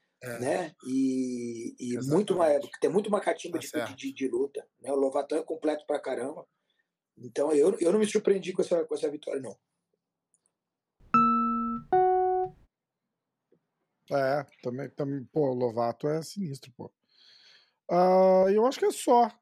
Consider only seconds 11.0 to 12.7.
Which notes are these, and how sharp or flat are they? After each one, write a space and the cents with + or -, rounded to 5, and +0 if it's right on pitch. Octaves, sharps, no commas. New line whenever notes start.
A#3 +0 E6 +0
F#4 +0 F#5 +0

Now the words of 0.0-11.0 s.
é. né? E, e muito mais, tem muito uma catimba tá de, de, de, luta. Né? O Lovatão é completo pra caramba. Então eu, eu não me surpreendi com essa, com essa vitória, não.